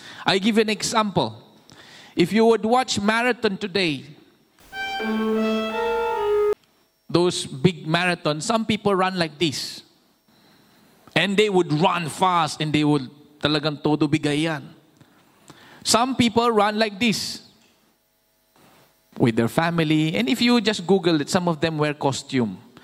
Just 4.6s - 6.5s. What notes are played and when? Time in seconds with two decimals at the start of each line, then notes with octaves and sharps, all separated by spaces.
4.74 G5
5.03 A3
5.36 E5
5.72 A#4 A5
6.13 G#4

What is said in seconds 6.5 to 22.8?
those big marathons, some people run like this. And they would run fast and they would talagang todo bigayan. Some people run like this with their family. And if you just Google it, some of them wear costume.